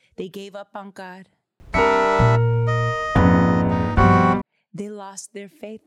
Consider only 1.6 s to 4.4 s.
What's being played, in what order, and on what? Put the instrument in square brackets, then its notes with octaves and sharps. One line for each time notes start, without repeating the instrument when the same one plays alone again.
[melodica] G3 D4 E5 [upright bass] C4 [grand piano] A#4 C#7
[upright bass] A#2
[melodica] D#5
[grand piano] A#1 G#2 B4 [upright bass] F2 C#4
[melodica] D#4
[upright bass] G2 F3 [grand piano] B2 G3 [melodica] C4 F#4 F#5